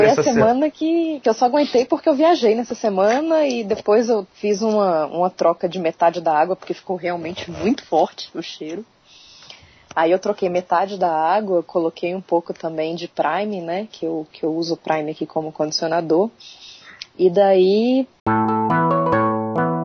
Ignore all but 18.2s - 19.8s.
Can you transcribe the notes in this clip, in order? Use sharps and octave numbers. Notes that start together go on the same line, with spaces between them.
A2 A4
A4
E3 B3 B4
C#5
B4
A2 C#5
E3 B3